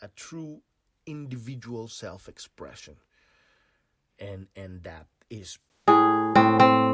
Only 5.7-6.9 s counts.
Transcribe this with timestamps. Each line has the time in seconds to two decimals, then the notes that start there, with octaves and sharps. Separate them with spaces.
5.88 A2 G#4
6.35 A2 C4
6.60 C4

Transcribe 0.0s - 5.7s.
a true individual self expression. And, and that is